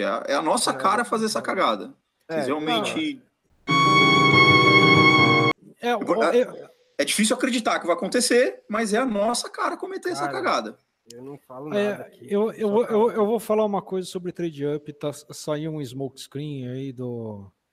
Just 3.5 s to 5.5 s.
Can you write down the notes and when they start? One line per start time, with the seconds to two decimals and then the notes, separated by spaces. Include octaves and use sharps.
3.69 C#3 E3 C#6
3.85 D#3 G3
4.01 C#3 E3
4.16 C#3 E3
4.33 B2 D#3 C#6
4.49 B2 D#3
4.64 D#3 G3
4.81 C#3 E3
4.96 B2 D#3
5.18 A#2 C#3